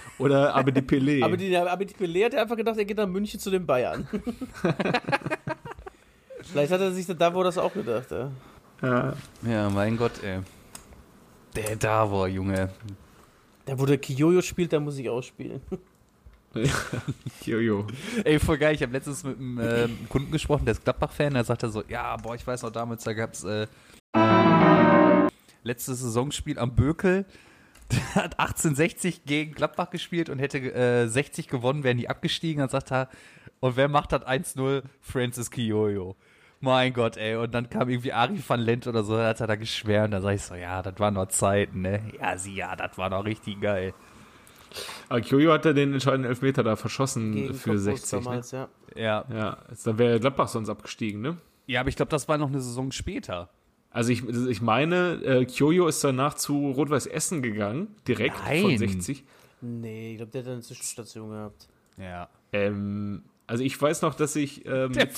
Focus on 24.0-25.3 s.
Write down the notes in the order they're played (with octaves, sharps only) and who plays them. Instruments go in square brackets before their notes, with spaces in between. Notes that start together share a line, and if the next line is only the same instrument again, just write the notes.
[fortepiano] A2 [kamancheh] E4
[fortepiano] B1
E3
[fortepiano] B1 [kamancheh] D#4
[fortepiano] A#2
B1
D4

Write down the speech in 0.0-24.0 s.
Oder Abedi Pelé. Aber die, aber die Pelé hat einfach gedacht, er geht nach München zu den Bayern. Vielleicht hat er sich da wo das auch gedacht, ja. ja. Ja, mein Gott, ey. Der Davor, Junge. Da wo der Kiyoyo spielt, da muss ich auch spielen. Jojo. Ey, voll geil. Ich habe letztens mit einem äh, Kunden gesprochen, der ist Gladbach-Fan. Der sagte so, ja, boah, ich weiß noch damals, da gab's äh,